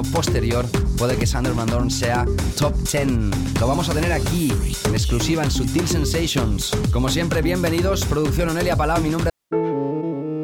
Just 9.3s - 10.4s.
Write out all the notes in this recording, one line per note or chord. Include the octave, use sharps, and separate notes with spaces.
E3 A4
C#3
D#3
E3
C#3
D#3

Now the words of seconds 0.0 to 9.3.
posterior puede que Sander Van Dorn sea top 10. Lo vamos a tener aquí, en exclusiva en Sutil Sensations. Como siempre, bienvenidos. Producción Onelia Palau, mi nombre